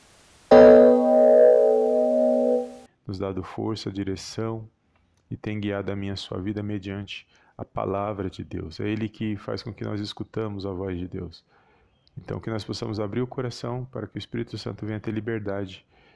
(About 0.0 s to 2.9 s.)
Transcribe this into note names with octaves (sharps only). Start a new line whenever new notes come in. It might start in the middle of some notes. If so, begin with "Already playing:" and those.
B3 A4 B4 C#5 D#5 G5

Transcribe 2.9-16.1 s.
nos dado força, direção e tem guiado a minha sua vida mediante a palavra de Deus. É Ele que faz com que nós escutamos a voz de Deus. Então, que nós possamos abrir o coração para que o Espírito Santo venha ter liberdade